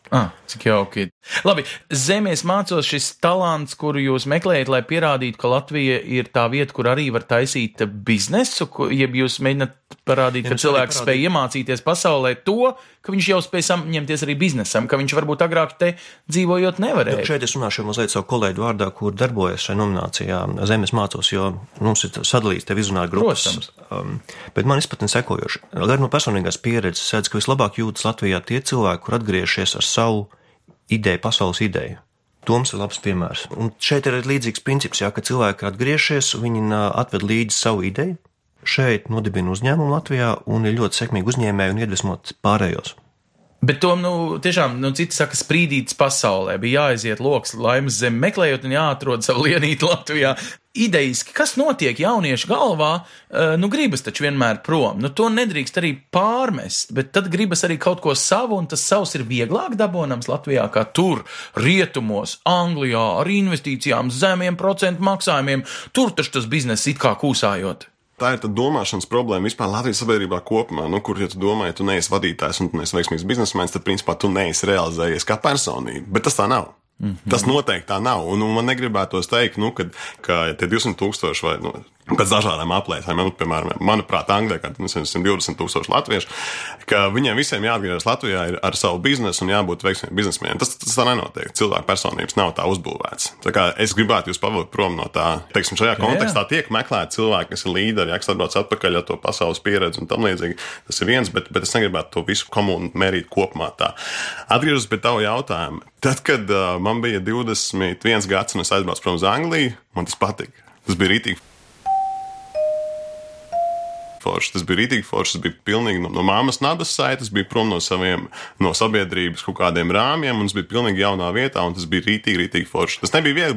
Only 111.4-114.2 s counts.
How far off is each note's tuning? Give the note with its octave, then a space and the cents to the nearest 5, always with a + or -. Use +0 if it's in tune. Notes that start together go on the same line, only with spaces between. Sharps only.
G5 -25
D#5 -20
F5 -30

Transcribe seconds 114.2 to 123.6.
forši. Tas bija rītīgi forši. Tas bija pilnīgi no, no māmas nadas saites, bija prom no saviem, no sabiedrības kaut kādiem rāmjiem, un tas bija pilnīgi jaunā vietā, un tas bija rītīgi, rītīgi forši. Tas nebija viegli,